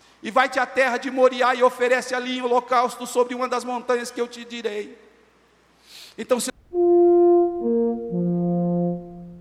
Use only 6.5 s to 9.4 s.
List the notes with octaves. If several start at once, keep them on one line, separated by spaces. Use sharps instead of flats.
F4
A#3
F3